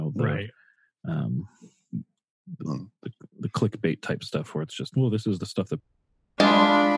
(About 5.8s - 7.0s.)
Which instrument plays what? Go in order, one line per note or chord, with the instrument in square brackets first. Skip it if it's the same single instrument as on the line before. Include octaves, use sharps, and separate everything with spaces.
[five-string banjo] G#3 F4 [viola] D4 B5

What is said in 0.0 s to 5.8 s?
know the right. um, the, the, the clickbait type stuff where it's just, well, this is the stuff that